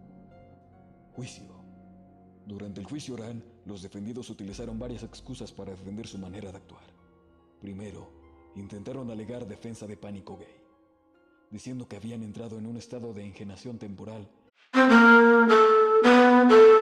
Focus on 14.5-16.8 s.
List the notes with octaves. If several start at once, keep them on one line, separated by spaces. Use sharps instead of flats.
C4
A#3
A4
B3
A4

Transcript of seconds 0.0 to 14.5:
Juicio. Durante el juicio oral, los defendidos utilizaron varias excusas para defender su manera de actuar. Primero, intentaron alegar defensa de pánico gay diciendo que habían entrado en un estado de engenación temporal,